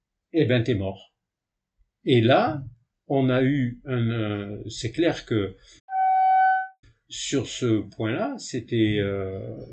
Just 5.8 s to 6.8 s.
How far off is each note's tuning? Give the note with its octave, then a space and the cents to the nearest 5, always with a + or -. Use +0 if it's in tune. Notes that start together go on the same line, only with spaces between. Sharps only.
F#5 +40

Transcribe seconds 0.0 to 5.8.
eh ben t'es mort. Et là, on a eu un, euh, c'est clair que